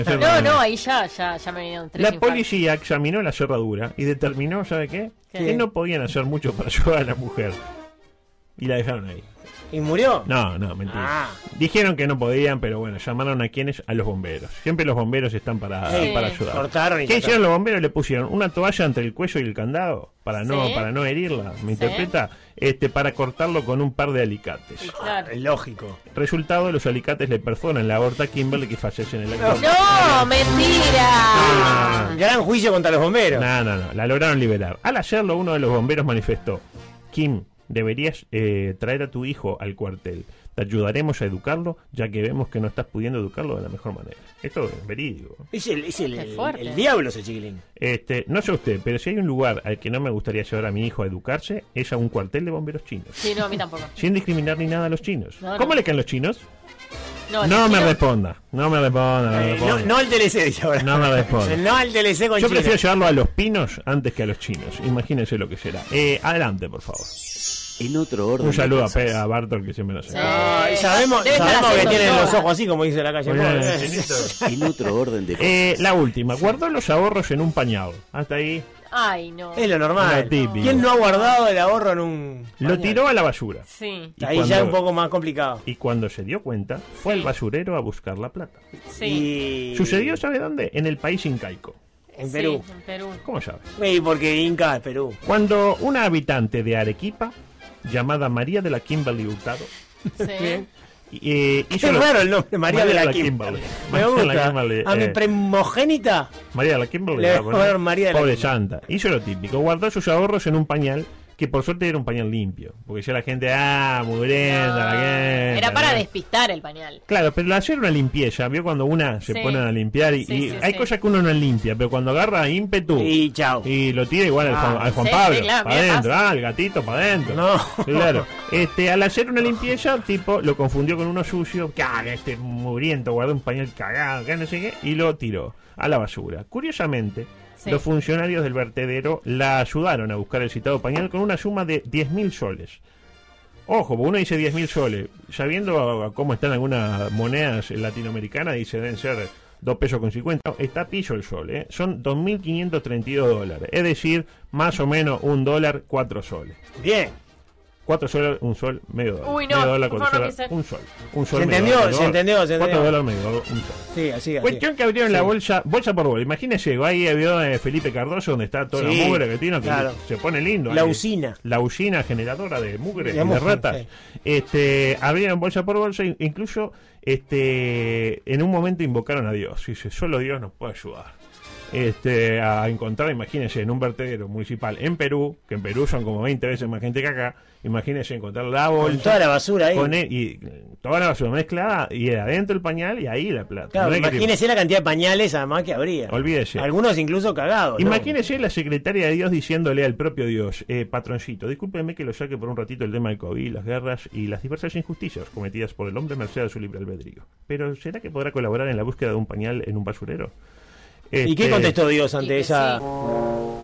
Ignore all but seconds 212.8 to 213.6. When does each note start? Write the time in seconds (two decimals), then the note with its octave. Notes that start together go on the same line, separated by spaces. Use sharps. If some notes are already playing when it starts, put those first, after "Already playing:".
Already playing: C#3
213.01 A#2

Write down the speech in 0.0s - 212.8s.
ese No, no, ahí ya, ya, ya me vinieron tres La infartos. policía examinó la cerradura y determinó, ¿sabe qué? ¿Qué? Que no podían hacer mucho para ayudar a la mujer. Y la dejaron ahí. ¿Y murió? No, no, mentira. Ah. Dijeron que no podían, pero bueno, llamaron a quienes, a los bomberos. Siempre los bomberos están para, Sí. para ayudar. Cortaron y ¿Qué hicieron los bomberos? Le pusieron una toalla entre el cuello y el candado para no, Sí. para no herirla. ¿Me Sí. interpreta? Este, para cortarlo con un par de alicates. Claro. Es lógico. Resultado, los alicates le perforan la aorta a Kimberly que fallece en el acto. No, mentira. Ah. Gran juicio contra los bomberos. No, no, no, la lograron liberar. Al hacerlo, uno de los bomberos manifestó: Kim, deberías eh, traer a tu hijo al cuartel. Te ayudaremos a educarlo, ya que vemos que no estás pudiendo educarlo de la mejor manera. Esto es verídico. Es el, es el, Qué el- fuerte. el diablo ese chiquilín. Este, no sé usted, pero si hay un lugar al que no me gustaría llevar a mi hijo a educarse, es a un cuartel de bomberos chinos. Sí, no, a mí tampoco. Sin discriminar ni nada a los chinos. No, no. ¿Cómo le caen los chinos? No, me responda, no me responda, no me Eh, no, responda. no al DLC, dice ahora. No me responde. No al DLC con Yo China. prefiero llevarlo a los pinos antes que a los chinos. Imagínense lo que será. Eh, adelante, por favor. En otro orden. Un saludo a, cosas. Bartol que siempre nos Sí. Ah, y sabemos, sabemos que tienen los ojos así, como dice la calle. En otro orden de cosas. Eh, la última, guardó los ahorros en un pañal. Hasta ahí Ay, no. Es lo normal. Lo típico. ¿Quién no ha guardado el ahorro en un. lo tiró a la basura. Sí, Y Ahí cuando- ya es un poco más complicado. Y cuando se dio cuenta, fue Sí. al basurero a buscar la plata. sí. Y... ¿Sucedió, sabe dónde? En el país incaico. En Sí, Perú. en Perú. ¿Cómo sabe? Sí, porque Inca es Perú. Cuando una habitante de Arequipa, llamada María de la Kimberly Hurtado, Sí. eh, Qué lo- raro el nombre, María, de la, Kimberly. Me María de la gusta. Kimberly, a mi eh. primogénita. María de la Kimberly. Le voy a poner. María de la Pobre Kimberly. santa. Hizo lo típico. Guardó sus ahorros en un pañal que por suerte era un pañal limpio. Porque ya la gente, ah, mugrienta, la gente. Era para ¿no? despistar el pañal. Claro, pero al hacer una limpieza, vio cuando una se Sí. ponen a limpiar y, Sí, y sí, hay sí. cosas que uno no limpia, pero cuando agarra ímpetu Y chao. y lo tira igual al Ah. Juan, al Juan Sí, Pablo, sí, claro, para adentro, ah, el gatito para adentro. No. Claro. Este, al hacer una limpieza, tipo, lo confundió con uno sucio, caga, este mugriento, guardó un pañal cagado, que no sé qué, y lo tiró a la basura. Curiosamente, Sí. los funcionarios del vertedero la ayudaron a buscar el citado pañal con una suma de 10.000 soles. Ojo, uno dice 10.000 soles. Sabiendo cómo están algunas monedas latinoamericanas, dice deben ser 2 pesos con 50. Está pillo el sol, ¿eh? Son 2.532 dólares. Es decir, más o menos un dólar, 4 soles. Bien. 4 soles, un sol, medio dólar. Uy, no, medio dólar, por favor, no soles, quise- un sol. Un sol Se medio entendió, dólar, se entendió, se 4 entendió. dólares medio dólar, un sol. Sí, así, así. Cuestión que abrieron la bolsa, bolsa por bolsa. Imagínese, ahí vio eh, Felipe Cardoso donde está toda Sí, la mugre que tiene, que claro. se pone lindo. La ahí. usina. La usina generadora de mugre De y de ratas. sí. Este, abrieron bolsa por bolsa, e incluso este, en un momento invocaron a Dios. Y dice, solo Dios nos puede ayudar. Este, a encontrar, imagínense, en un vertedero municipal en Perú, que en Perú son como 20 veces más gente que acá, imagínense encontrar la bolsa. Con toda la basura ahí. con él- y toda la basura mezclada y adentro el pañal y ahí la plata. Claro, No que- imagínese la cantidad de pañales además que habría. Olvídese. Algunos incluso cagados. ¿no? Imagínese la secretaria de Dios diciéndole al propio Dios, eh, patroncito, discúlpeme que lo saque por un ratito el tema del COVID, las guerras y las diversas injusticias cometidas por el hombre merced a su libre albedrío. Pero ¿será que podrá colaborar en la búsqueda de un pañal en un basurero? ¿Y qué Este, contestó Dios Y ante que esa...?